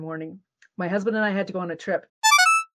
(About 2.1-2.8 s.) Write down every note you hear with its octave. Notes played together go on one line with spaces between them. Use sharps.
A5
D6
F#5
E6